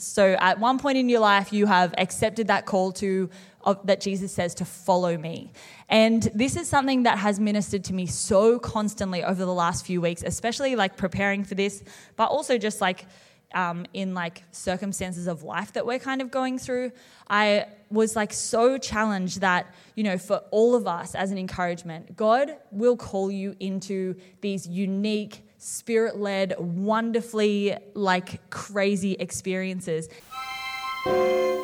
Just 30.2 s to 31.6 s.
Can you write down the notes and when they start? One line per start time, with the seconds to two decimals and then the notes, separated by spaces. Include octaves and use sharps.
30.32 G5 C6 E6
31.06 A3 D4 F4 F#4 C5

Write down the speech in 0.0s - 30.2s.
So, at one point in your life, you have accepted that call to of, that Jesus says to follow me. And this is something that has ministered to me so constantly over the last few weeks, especially like preparing for this, but also just like um, in like circumstances of life that we're kind of going through. I was like so challenged that, you know, for all of us as an encouragement, God will call you into these unique spirit led, wonderfully like crazy experiences.